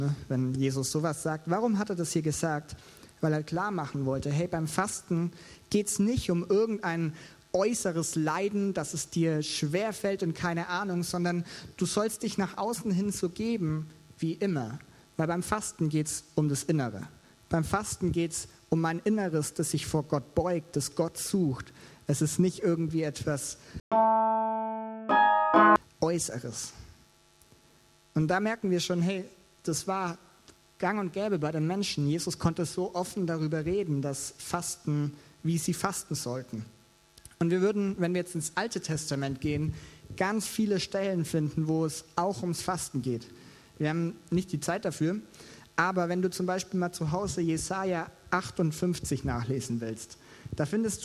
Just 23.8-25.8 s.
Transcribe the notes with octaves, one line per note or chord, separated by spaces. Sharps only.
A3
D#5 G#5 A#5
E3 G#3